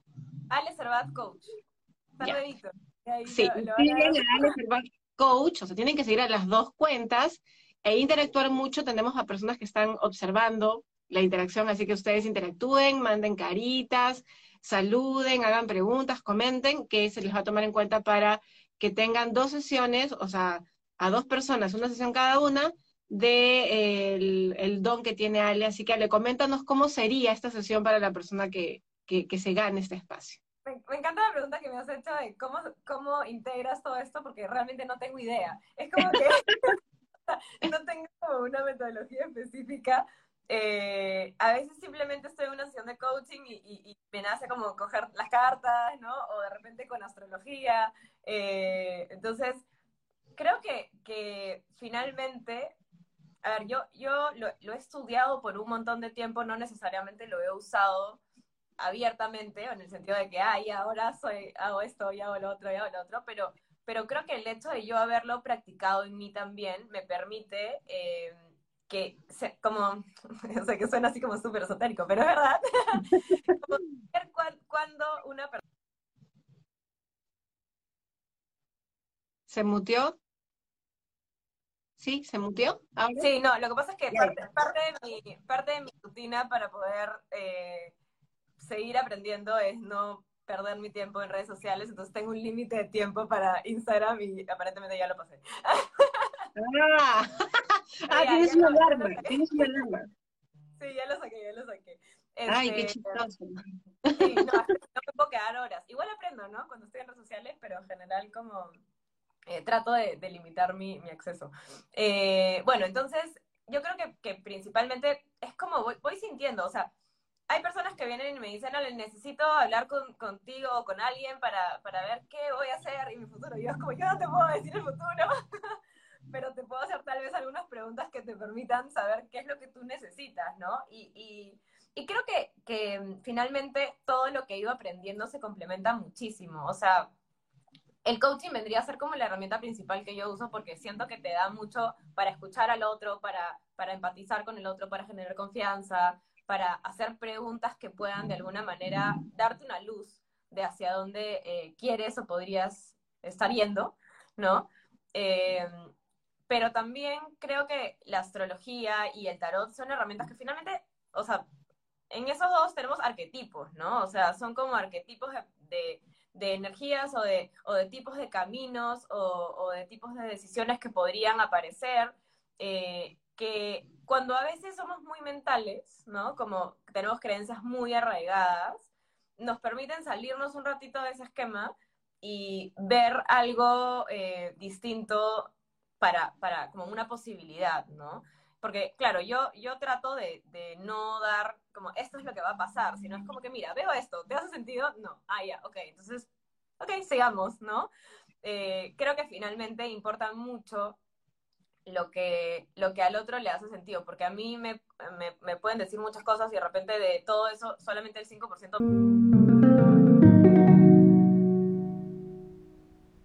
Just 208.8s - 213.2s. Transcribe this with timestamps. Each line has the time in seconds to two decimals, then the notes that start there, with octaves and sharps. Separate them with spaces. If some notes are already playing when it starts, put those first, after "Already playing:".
Already playing: A#3
208.88 A2 G3
209.33 C3 G3 A3
209.49 A#3
209.63 C4
209.78 C3 D#3 F#3 A#3
209.88 A3
209.92 A#3
210.07 A#3
210.22 A2 F#3 D#4
210.44 F#4
210.56 D#4
210.67 C3 D#3 F#3 F#4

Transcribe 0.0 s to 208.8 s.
Ale Servat Coach. Sí, Ale Servat Coach, o sea, tienen que seguir a las dos cuentas e interactuar mucho. Tenemos a personas que están observando la interacción, así que ustedes interactúen, manden caritas, saluden, hagan preguntas, comenten, que se les va a tomar en cuenta para que tengan dos sesiones, o sea, a dos personas, una sesión cada una, de el, don que tiene Ale. Así que Ale, coméntanos cómo sería esta sesión para la persona que, que, se gane este espacio. Me, encanta la pregunta que me has hecho de cómo, cómo integras todo esto, porque realmente no tengo idea. Es como que no tengo una metodología específica, eh, a veces simplemente estoy en una sesión de coaching y, me nace como coger las cartas, ¿no? O de repente con astrología. Eh, entonces, creo que, que, finalmente, a ver, yo, yo lo, he estudiado por un montón de tiempo, no necesariamente lo he usado abiertamente, en el sentido de que, ay, ahora soy, hago esto, y hago lo otro, y hago lo otro, pero, pero creo que el hecho de yo haberlo practicado en mí también me permite... Eh, que, como, sé que suena así como súper esotérico, pero es verdad, como ver cuando una persona... ¿Se mutió? ¿Sí? ¿Se mutió? Sí, no, lo que pasa es que parte, de, mi, parte de mi rutina para poder eh, seguir aprendiendo es no perder mi tiempo en redes sociales, entonces tengo un límite de tiempo para Instagram y aparentemente ya lo pasé. Ah, ah tienes una alarma, tienes una alarma. Sí, ya lo saqué, ya lo saqué. Ay, qué este, chistoso. Sí, no, no me puedo quedar horas. Igual aprendo, ¿no? Cuando estoy en redes sociales, pero en general como eh, trato de, de, limitar mi, mi acceso. Eh, bueno, entonces yo creo que, que principalmente es como voy, voy, sintiendo, o sea, hay personas que vienen y me dicen, no, necesito hablar con, contigo o con alguien para, para ver qué voy a hacer en mi futuro. Y yo es como, yo no te puedo decir el futuro. pero te puedo hacer tal vez algunas preguntas que te permitan saber qué es lo que tú necesitas, ¿no? Y, creo que, que, finalmente todo lo que he ido aprendiendo se complementa muchísimo. O sea, el coaching vendría a ser como la herramienta principal que yo uso porque siento que te da mucho para escuchar al otro, para, para empatizar con el otro, para generar confianza, para hacer preguntas que puedan de alguna manera darte una luz de hacia dónde eh, quieres o podrías estar yendo, ¿no? Eh, pero también creo que la astrología y el tarot son herramientas que finalmente, o sea, en esos dos tenemos arquetipos, ¿no? O sea, son como arquetipos de, de, energías o de, o de tipos de caminos o, de tipos de decisiones que podrían aparecer, eh, que cuando a veces somos muy mentales, ¿no? Como tenemos creencias muy arraigadas, nos permiten salirnos un ratito de ese esquema y ver algo eh, distinto para, para como una posibilidad, ¿no? Porque, claro, yo, yo trato de, no dar como esto es lo que va a pasar, sino es como que, mira, veo esto, ¿te hace sentido? No, ah, ya, ok, entonces, ok, sigamos, ¿no? Eh, creo que finalmente importa mucho lo que, lo que al otro le hace sentido, porque a mí me, me, me pueden decir muchas cosas y de repente de todo eso solamente el 5%